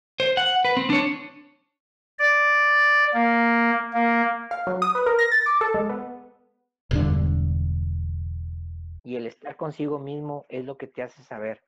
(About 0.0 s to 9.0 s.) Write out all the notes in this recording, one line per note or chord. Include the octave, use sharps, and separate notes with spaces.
C5
F#5
B4
C4
D4 C#5
D5
A#3
A#3
F5
F#3
D#6
B4
A#4
A#6
A6
D6
A4
G#3
B3
E1 G2 D3